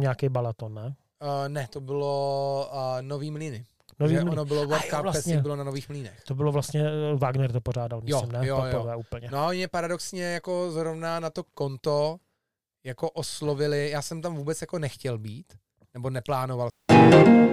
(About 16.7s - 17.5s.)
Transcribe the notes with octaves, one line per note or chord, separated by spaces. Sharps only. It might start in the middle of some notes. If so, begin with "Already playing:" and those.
A#2 C#3 E3 G4 G5 G#5
D#3 F4 G4 C5
A#3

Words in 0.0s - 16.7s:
nějaký balaton, ne? Uh, ne, to bylo uh, Nový mlíny. Nový mlíny. Ono bylo World Cup vlastně, bylo na Nových mlínech. To bylo vlastně, eh, Wagner to pořádal, myslím, jo, ne? Jo, Poprvé jo. úplně. No, mě paradoxně jako zrovna na to konto jako oslovili, já jsem tam vůbec jako nechtěl být, nebo neplánoval